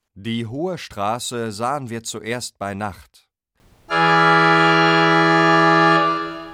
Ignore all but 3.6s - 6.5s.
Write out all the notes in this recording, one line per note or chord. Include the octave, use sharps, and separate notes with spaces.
E3 E4 G#4 D5 F6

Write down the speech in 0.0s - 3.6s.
Die Hohe Straße sahen wir zuerst bei Nacht.